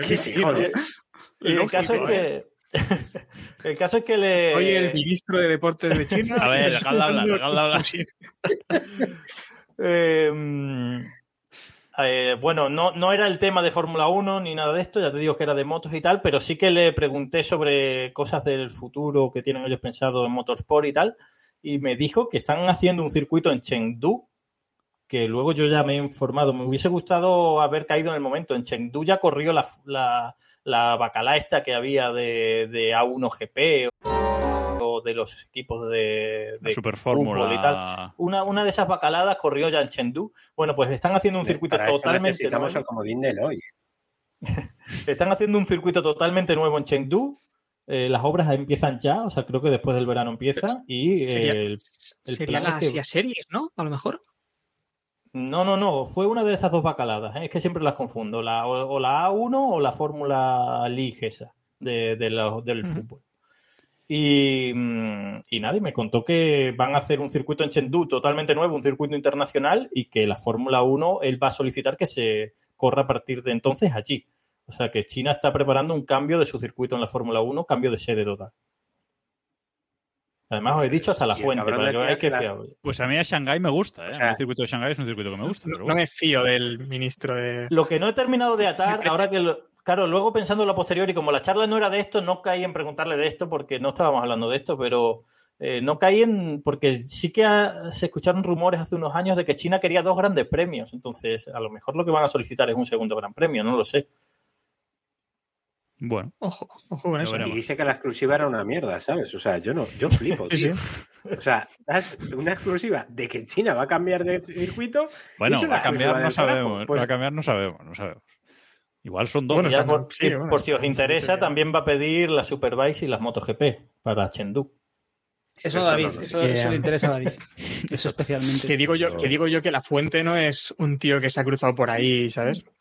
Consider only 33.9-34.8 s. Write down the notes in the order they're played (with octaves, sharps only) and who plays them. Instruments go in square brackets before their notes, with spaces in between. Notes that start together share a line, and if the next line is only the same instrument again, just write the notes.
[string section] C#2 G3 G#3 [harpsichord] F4 G4 A4 [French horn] C#5 [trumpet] A#5
[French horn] C#4 [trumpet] B4 [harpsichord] F#5 A5